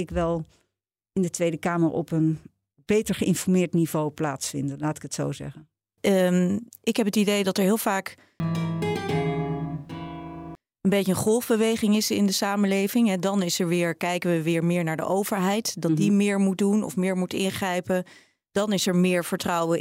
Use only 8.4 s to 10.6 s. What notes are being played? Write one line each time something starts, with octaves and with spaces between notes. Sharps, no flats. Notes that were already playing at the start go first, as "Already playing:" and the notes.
Already playing: G#2 E3
A#4
G#4
G4
D#2 C#3 E3 G#4
D#2 C#3 E3